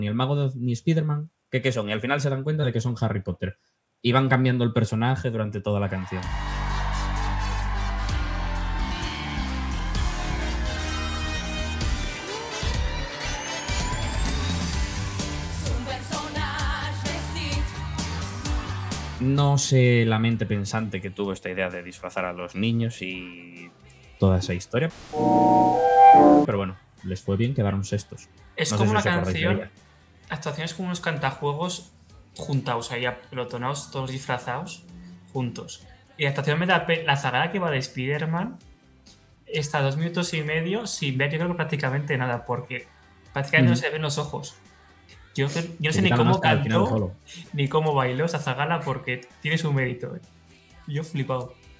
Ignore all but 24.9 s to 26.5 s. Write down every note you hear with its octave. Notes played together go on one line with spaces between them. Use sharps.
B1 A2 D4 A#4 F#5
B4 E5 F5 G5
F2 G#2 D3